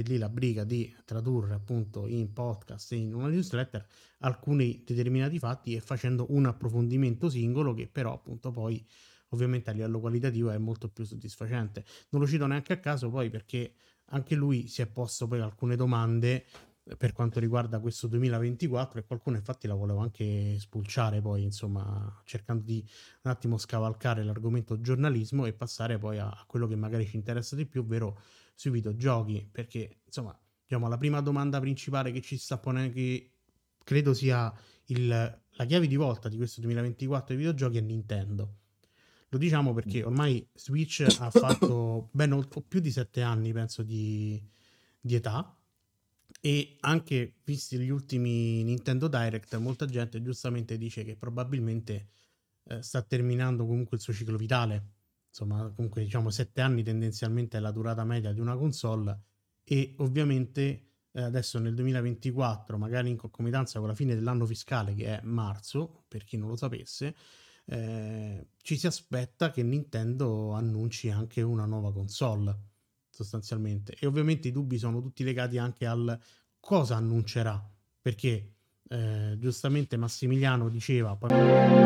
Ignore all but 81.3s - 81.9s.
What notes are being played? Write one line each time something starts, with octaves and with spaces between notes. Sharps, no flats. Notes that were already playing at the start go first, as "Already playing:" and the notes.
Already playing: C3 G3 A#3 C4 F4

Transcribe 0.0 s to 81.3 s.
lì la briga di tradurre appunto in podcast e in una newsletter alcuni determinati fatti e facendo un approfondimento singolo che però appunto poi ovviamente a livello qualitativo è molto più soddisfacente. Non lo cito neanche a caso poi perché anche lui si è posto poi alcune domande per quanto riguarda questo 2024 e qualcuno infatti la volevo anche spulciare poi insomma cercando di un attimo scavalcare l'argomento giornalismo e passare poi a, a quello che magari ci interessa di più ovvero sui videogiochi perché insomma diciamo la prima domanda principale che ci sta ponendo che credo sia il, la chiave di volta di questo 2024 dei videogiochi è Nintendo. Lo diciamo perché ormai Switch ha fatto ben più di sette anni penso di, di età e anche visti gli ultimi Nintendo Direct, molta gente giustamente dice che probabilmente eh, sta terminando comunque il suo ciclo vitale. Insomma, comunque diciamo 7 anni tendenzialmente è la durata media di una console e ovviamente eh, adesso nel 2024, magari in concomitanza con la fine dell'anno fiscale che è marzo, per chi non lo sapesse, eh, ci si aspetta che Nintendo annunci anche una nuova console sostanzialmente. E ovviamente i dubbi sono tutti legati anche al cosa annuncerà, perché eh, giustamente Massimiliano diceva, poi